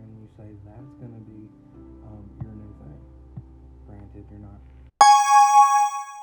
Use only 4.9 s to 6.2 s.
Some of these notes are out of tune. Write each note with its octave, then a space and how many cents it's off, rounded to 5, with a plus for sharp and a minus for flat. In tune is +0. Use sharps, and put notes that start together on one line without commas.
G#5 -5 C#6 +0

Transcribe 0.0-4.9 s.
and you say, "That's going to be um, your new thing." Granted, you're not